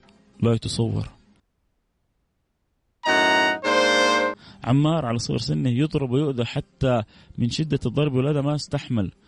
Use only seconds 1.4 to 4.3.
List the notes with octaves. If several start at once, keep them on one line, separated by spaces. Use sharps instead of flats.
F#2 A2 D#4 F#5 A#5
G#2 A#3 D4 C5